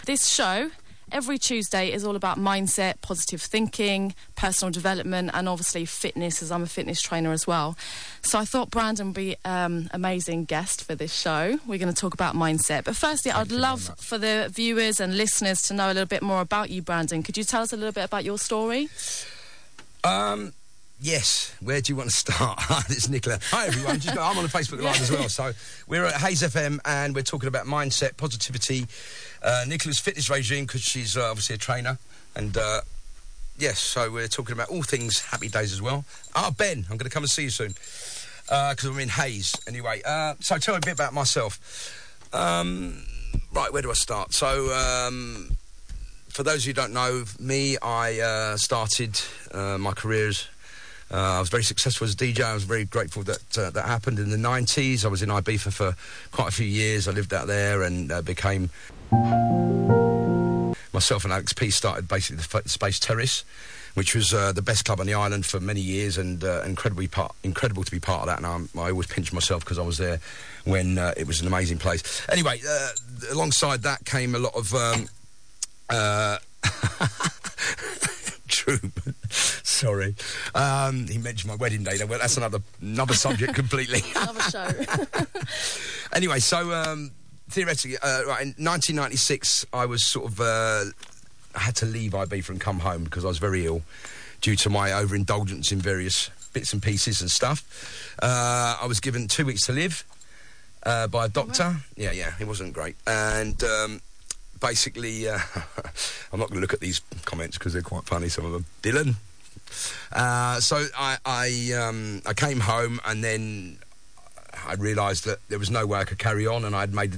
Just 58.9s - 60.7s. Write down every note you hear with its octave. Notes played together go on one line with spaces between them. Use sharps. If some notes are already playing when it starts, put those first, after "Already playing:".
A#2 G5
F5
F3
G4
A#2 A#4
F3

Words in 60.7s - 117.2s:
myself and Alex P started basically the F- Space Terrace, which was uh, the best club on the island for many years and uh, incredibly part, incredible to be part of that. And I'm, i always pinch myself because I was there when uh, it was an amazing place. Anyway, alongside that came a lot of. Um, Sorry. Um, he mentioned my wedding day. Well, that's another another subject completely. another show. anyway, so um, theoretically, uh, right, in 1996, I was sort of uh, I had to leave Ibiza and come home because I was very ill due to my overindulgence in various bits and pieces and stuff. Uh, I was given two weeks to live. Uh, by a doctor. Oh, yeah, yeah, it wasn't great. And um, basically, uh, I'm not going to look at these comments because they're quite funny. Some of them, Dylan. Uh, so I I, um, I came home and then I realised that there was no way I could carry on, and I'd made the